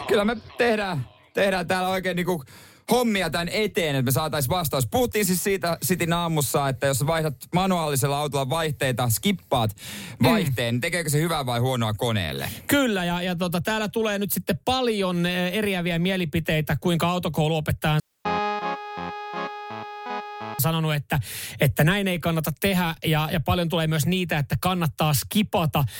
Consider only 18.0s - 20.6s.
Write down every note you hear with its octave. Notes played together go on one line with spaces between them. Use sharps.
F2 G#3 G#4
F3 G#3 C#4
F2
F3 G#3 C#4
A2
G#3 B3
A2